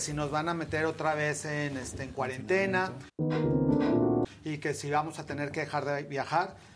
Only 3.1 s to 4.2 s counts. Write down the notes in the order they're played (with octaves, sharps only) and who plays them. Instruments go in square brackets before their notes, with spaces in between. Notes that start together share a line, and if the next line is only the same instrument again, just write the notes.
[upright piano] D#3 [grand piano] B3
[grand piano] A#3
[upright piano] C#2
[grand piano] C4
[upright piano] A3 [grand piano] D4
[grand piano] E4
[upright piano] A#2
[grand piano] F#4